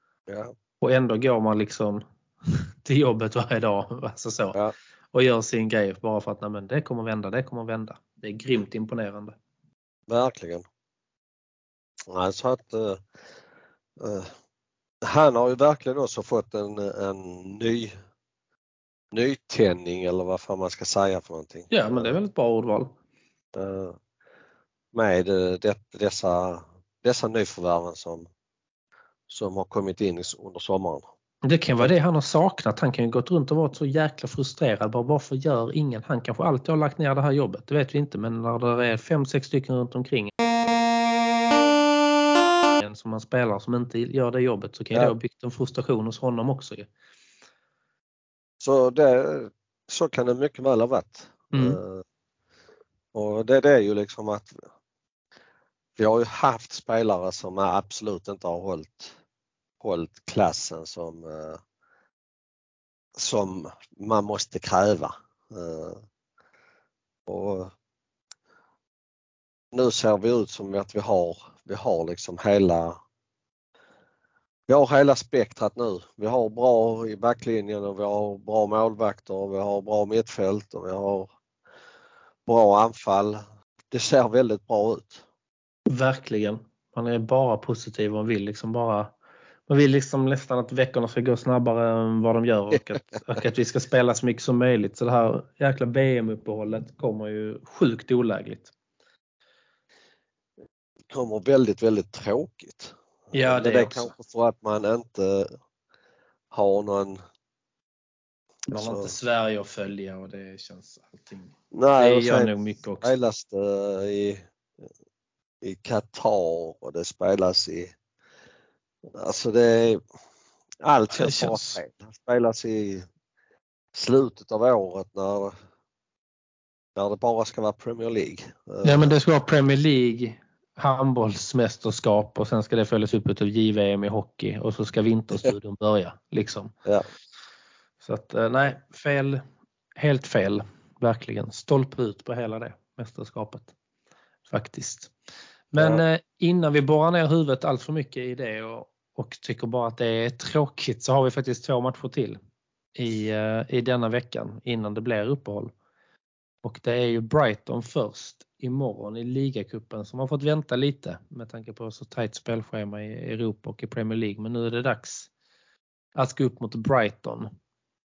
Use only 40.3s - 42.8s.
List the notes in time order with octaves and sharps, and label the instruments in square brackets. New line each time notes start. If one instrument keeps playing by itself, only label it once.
[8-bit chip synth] A#3
A#3
D4
F4
D4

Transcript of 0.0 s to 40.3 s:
Ja, Och ändå går man liksom till jobbet varje dag alltså så, Ja. och gör sin grej bara för att nej, men det kommer vända, det kommer vända. Det är grymt imponerande. verkligen. Nej, så att eh, eh, han har ju verkligen också fått en, en ny nytändning eller vad fan man ska säga för någonting. Ja men det är väl ett bra ordval. Eh, med eh, det, dessa, dessa nyförvärven som, som har kommit in under sommaren. Det kan vara det han har saknat. Han kan ju gått runt och varit så jäkla frustrerad. Bara, varför gör ingen? Han kanske alltid har lagt ner det här jobbet. Det vet vi inte. Men när det är fem, sex stycken runt omkring